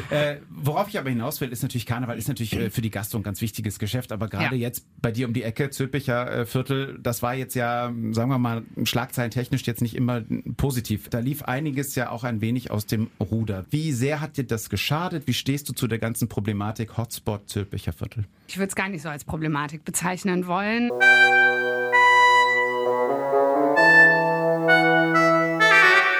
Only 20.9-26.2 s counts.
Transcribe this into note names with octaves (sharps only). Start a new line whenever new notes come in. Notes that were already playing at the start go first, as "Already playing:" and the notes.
Already playing: B2
G5
B5
B2
C#3
C#3
D3
E3 A5
F#5
E5
E3 A4
G4
F#3 F#4
G4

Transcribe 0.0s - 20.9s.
Äh, worauf ich aber hinaus will, ist natürlich Karneval, ist natürlich äh, für die Gastro ein ganz wichtiges Geschäft, aber gerade ja. jetzt bei dir um die Ecke, Zülpicher äh, Viertel, das war jetzt ja, sagen wir mal, schlagzeilentechnisch jetzt nicht immer positiv. Da lief einiges ja auch ein wenig aus dem Ruder. Wie sehr hat dir das geschadet? Wie stehst du zu der ganzen Problematik Hotspot Zülpicher Viertel? Ich würde es gar nicht so als Problematik bezeichnen wollen.